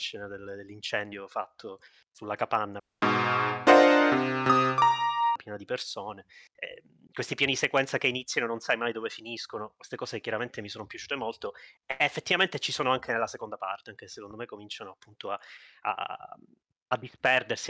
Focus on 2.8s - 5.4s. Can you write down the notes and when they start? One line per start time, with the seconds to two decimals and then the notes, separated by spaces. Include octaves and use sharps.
3.02 G#2 B2
3.67 D4 F4 A#4 C5 D#5 F#5
4.12 C3
4.46 C3 D#6
4.78 A#5 D6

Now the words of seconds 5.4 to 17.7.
piena di persone. Eh, questi piani sequenza che iniziano non sai mai dove finiscono, queste cose chiaramente mi sono piaciute molto. E effettivamente ci sono anche nella seconda parte, anche secondo me cominciano appunto a, a, a disperdersi,